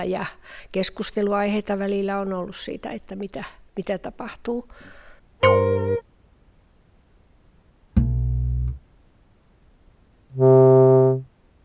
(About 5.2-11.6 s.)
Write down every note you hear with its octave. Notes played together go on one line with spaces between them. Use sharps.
G2 A#4 C5 C6 C#7
B1
C3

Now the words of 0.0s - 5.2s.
ja keskusteluaiheita välillä on ollut siitä, että mitä, mitä tapahtuu.